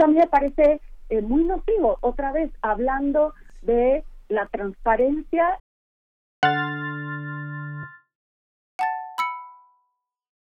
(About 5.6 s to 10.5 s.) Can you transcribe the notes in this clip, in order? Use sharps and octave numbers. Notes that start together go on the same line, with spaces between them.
D3 F#5 C6 F6 A6
F#5 A5 A6
B5 E6 C#7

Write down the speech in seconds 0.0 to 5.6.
a mí me parece eh, muy nocivo. Otra vez, hablando de la transparencia